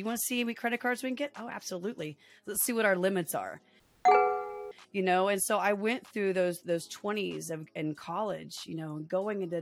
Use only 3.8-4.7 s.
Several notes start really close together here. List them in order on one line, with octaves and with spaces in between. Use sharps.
F#5 G#4 G#5 B4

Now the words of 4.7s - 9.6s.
you know? And so I went through those, those 20s of, in college, you know, going into